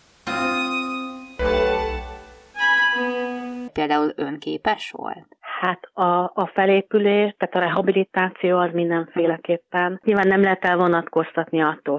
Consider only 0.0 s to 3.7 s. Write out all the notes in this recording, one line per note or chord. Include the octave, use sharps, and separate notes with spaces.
C4 F4 D#6
B1 A3 G4 B4 F#5 A5
G#5 B5
B3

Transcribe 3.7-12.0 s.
például önképes volt? Hát a, a felépülés, tehát a rehabilitáció az mindenféleképpen. Nyilván nem lehet elvonatkoztatni attól,